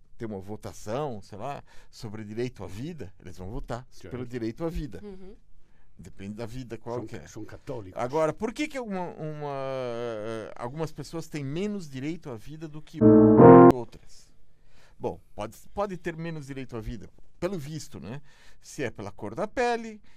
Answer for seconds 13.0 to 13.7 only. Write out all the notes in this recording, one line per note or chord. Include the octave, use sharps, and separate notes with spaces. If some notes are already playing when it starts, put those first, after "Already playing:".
Already playing: A#1 A2 A3 D#4
C3 F3 C4 F4 A#4